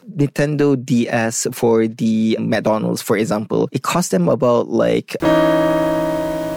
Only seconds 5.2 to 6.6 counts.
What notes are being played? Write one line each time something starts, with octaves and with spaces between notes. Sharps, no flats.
E3 C#4 D#4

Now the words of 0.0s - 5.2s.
Nintendo DS for the McDonald's, for example, it cost them about like